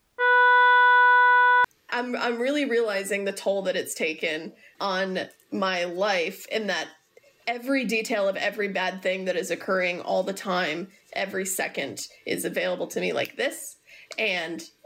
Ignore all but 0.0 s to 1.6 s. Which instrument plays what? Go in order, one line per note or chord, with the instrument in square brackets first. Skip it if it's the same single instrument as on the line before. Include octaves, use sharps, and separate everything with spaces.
[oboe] B4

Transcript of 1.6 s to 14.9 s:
I'm I'm really realizing the toll that it's taken on my life in that every detail of every bad thing that is occurring all the time, every second is available to me like this. And